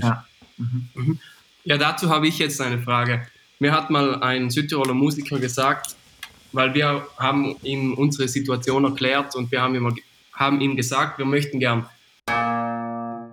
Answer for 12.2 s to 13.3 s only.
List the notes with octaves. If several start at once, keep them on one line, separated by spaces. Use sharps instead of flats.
A#2